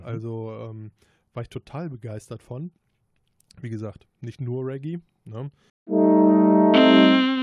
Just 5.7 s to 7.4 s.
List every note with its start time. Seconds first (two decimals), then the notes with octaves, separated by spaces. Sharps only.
5.90 G3 A3 D#4
6.74 C4